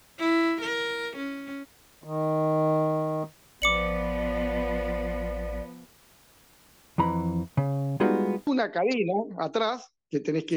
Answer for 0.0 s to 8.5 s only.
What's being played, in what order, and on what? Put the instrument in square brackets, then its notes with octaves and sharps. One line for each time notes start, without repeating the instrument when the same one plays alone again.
[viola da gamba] E4
A#4
C#4
[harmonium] D#3
[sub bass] A1 [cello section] F3 B3 [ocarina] D5 [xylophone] D6 C#7 F#7
[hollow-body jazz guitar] F2 E3 A#5 B5
C#3
G3 G#3 B3 D#4 F4 F#4